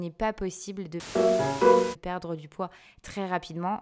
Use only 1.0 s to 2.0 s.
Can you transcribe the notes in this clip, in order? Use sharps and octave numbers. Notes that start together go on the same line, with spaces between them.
F#3 A#3 E5
C#3
F#3 A#3 B4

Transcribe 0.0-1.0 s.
n'est pas possible de